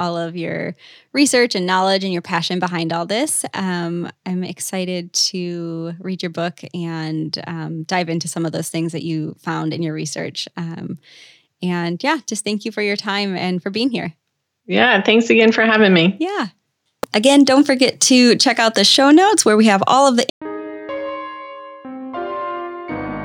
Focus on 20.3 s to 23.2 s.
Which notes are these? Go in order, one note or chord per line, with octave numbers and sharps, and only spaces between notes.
D#4 G#4
C#5 C6
C4
F4 G4 D5 F5 C6
G#1 B3 D#4 C#7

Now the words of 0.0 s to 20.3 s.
all of your research and knowledge and your passion behind all this. Um, I'm excited to read your book and um, dive into some of those things that you found in your research. Um, and yeah, just thank you for your time and for being here. Yeah, thanks again for having me. Yeah. Again, don't forget to check out the show notes where we have all of the